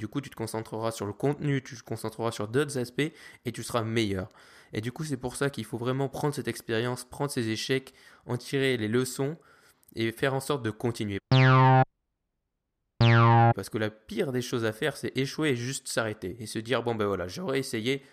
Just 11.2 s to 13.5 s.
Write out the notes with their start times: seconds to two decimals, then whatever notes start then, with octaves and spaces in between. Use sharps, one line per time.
11.32 C3
13.00 A#2